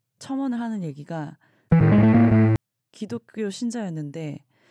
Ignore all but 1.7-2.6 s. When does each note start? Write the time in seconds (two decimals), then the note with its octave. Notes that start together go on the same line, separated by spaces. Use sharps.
1.72 E3
1.81 A2 D#3
1.92 G#3
1.98 A2 A3
2.14 A2 A#3
2.31 A2 A3